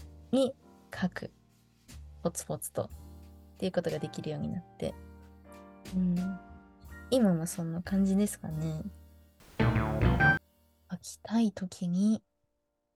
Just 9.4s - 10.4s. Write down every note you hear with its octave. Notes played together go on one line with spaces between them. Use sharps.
B1 A#2 D#3 A3
D2 A2
B1 G2 B2 F3
E2 A2 D3 G5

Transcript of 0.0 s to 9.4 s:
に描く。ポツポツと。っていうことができるようになって。うん。今もそんな感じですかね。